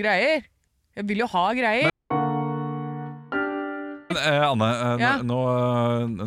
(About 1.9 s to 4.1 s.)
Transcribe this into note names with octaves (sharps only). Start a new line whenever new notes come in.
D3 A#3 F#5 C#6
D4 G4 D5 F6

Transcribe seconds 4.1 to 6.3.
Men eh, Anne, eh, Ja. nå, nå,